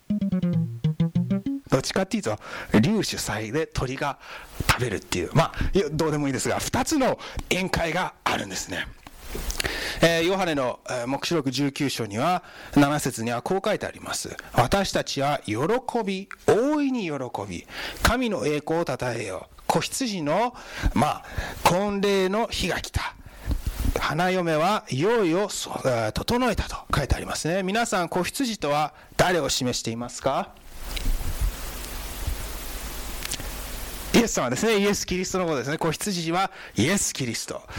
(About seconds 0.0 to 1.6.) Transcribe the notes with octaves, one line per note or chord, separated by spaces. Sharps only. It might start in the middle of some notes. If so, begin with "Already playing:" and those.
G#3
G3
F#3
F3
A#2 E3
D#3
E3
B2 F3
G3
C#4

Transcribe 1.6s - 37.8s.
どっちかっていうと竜主催で鳥が食べるっていう。まあ どうでもいいですが2つの 宴会があるんですね。えー、ヨハネの、えー、黙示録19章には7節にはこう書いてあります。私たちは喜び大いに喜び神の栄光をたたえよう。子羊のまあ婚礼の日が来た。花嫁はいよいよ整えたと書いてありますね。皆さん子羊とは誰を示していますか？イエス様ですね。イエス・キリストのことですね。子羊はイエス・キリスト。